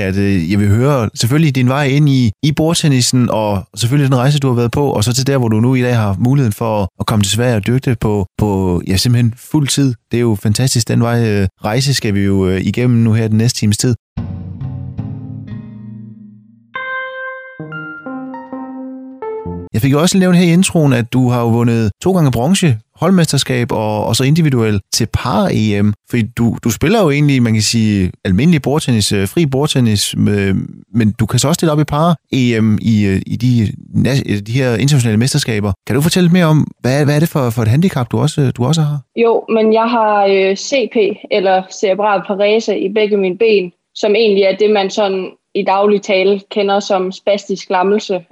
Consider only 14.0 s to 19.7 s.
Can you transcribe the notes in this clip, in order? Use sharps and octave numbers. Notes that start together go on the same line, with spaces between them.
F#2 A#2 D3 F3
F#2 C3
A2 D3 G#3 C4
A#2 G#3
C5
D#3
F6
C4
A#5
C4
A4
F2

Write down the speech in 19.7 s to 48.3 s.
Jeg fik jo også nævnt her i introen, at du har jo vundet to gange bronze holdmesterskab og, og så individuelt til par-EM. Fordi du, du spiller jo egentlig, man kan sige, almindelig bordtennis, fri bordtennis, øh, men du kan så også stille op i par-EM i, øh, i de, øh, de her internationale mesterskaber. Kan du fortælle mere om, hvad, hvad er det for, for et handicap, du også, du også har? Jo, men jeg har øh, CP, eller cerebral parese, i begge mine ben, som egentlig er det, man sådan i daglig tale kender som spastisk lammelse.